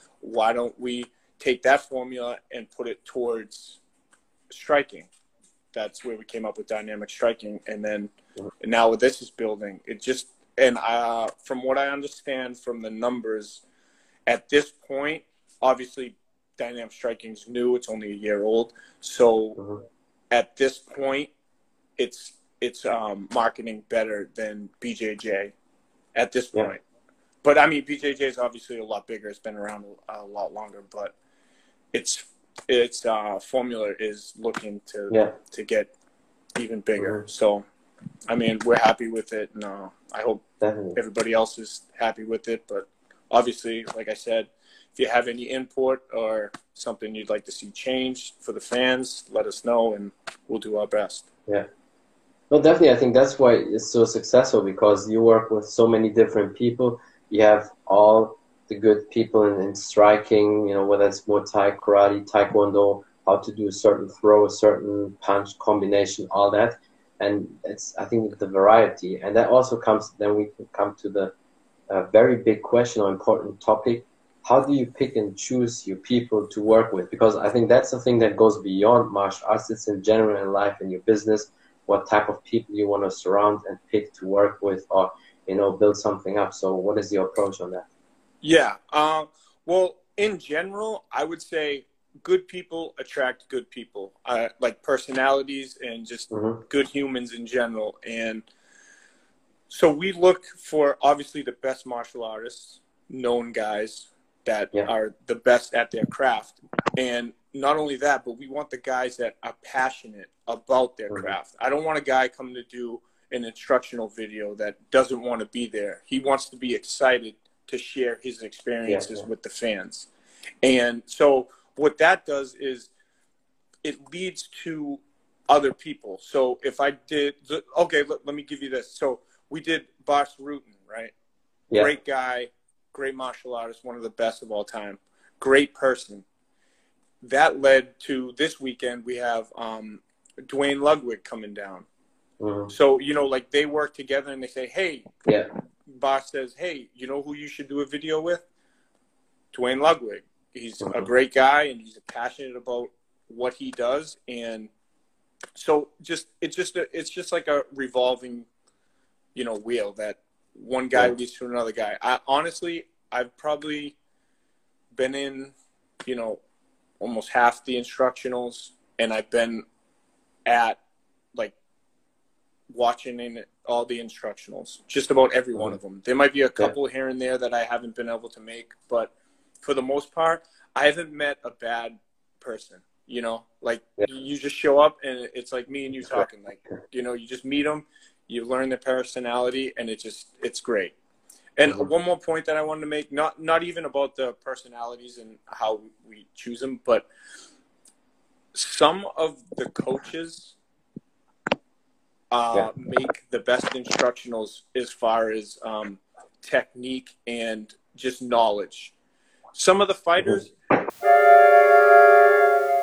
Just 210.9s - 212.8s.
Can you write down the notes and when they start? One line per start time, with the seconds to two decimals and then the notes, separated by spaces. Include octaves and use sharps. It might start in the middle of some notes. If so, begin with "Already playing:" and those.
211.03 G4 G#4 C#5 D5 F5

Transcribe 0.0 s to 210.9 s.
why don't we take that formula and put it towards striking? That's where we came up with dynamic striking, and then and now with this is building. It just and uh, from what I understand from the numbers, at this point, obviously dynamic striking is new. It's only a year old, so mm-hmm. at this point, it's it's um, marketing better than BJJ at this point. Yeah. But I mean, BJJ is obviously a lot bigger. It's been around a, lot longer, but its its uh, formula is looking to yeah. to get even bigger. Mm-hmm. So, I mean, we're happy with it, and uh, I hope Definitely. everybody else is happy with it. But obviously, like I said, if you have any input or something you'd like to see changed for the fans, let us know, and we'll do our best. Yeah. No, definitely. I think that's why it's so successful because you work with so many different people. You have all the good people in, in striking, you know, whether it's Muay Thai, karate, taekwondo, how to do a certain throw, a certain punch combination, all that. And it's, I think, the variety. And that also comes, then we come to the uh, very big question or important topic. How do you pick and choose your people to work with? Because I think that's the thing that goes beyond martial arts. It's in general in life, in your business what type of people you want to surround and pick to work with or you know build something up so what is your approach on that yeah um, Well, in general, I would say good people attract good people, uh, like personalities and just Mhm. good humans in general. And so we look for obviously the best martial artists, known guys that Yeah. are the best at their craft. And not only that, but we want the guys that are passionate about their Mhm. craft. I don't want a guy coming to do an instructional video that doesn't want to be there. He wants to be excited to share his experiences Yeah. with the fans. And so what that does is it leads to other people. So if I did, okay, let, let me give you this. So we did Bas Rutten, right? Yeah. Great guy, great martial artist, one of the best of all time, great person. That led to this weekend we have um, Duane Ludwig coming down. Mhm. So you know, like they work together and they say, "Hey," Yeah. Bas says, "Hey, you know who you should do a video with? Duane Ludwig. He's a Mhm. great guy and he's passionate about what he does." And so, just it's just a, it's just like a revolving, you know, wheel that one guy Yeah. leads to another guy. I honestly, I've probably been in, you know, almost half the instructionals, and I've been at like watching in all the instructionals, just about every one of mm-hmm. them. There might be a couple here and there that I haven't been able to make, but for the most part, I haven't met a bad person. You know, like Yeah. you just show up and it's like me and you talking. Like you know, you just meet them, you learn their personality, and it just it's great. And Mhm. one more point that I wanted to make, not not even about the personalities and how we choose them, but some of the coaches uh, Yeah. make the best instructionals as far as um, technique and just knowledge. Some of the fighters,